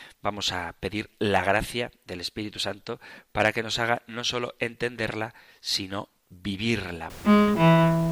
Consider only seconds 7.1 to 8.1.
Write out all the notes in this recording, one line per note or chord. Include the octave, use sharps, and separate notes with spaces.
G#3
E3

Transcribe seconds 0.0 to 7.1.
Vamos a pedir la gracia del Espíritu Santo para que nos haga no solo entenderla, sino vivirla.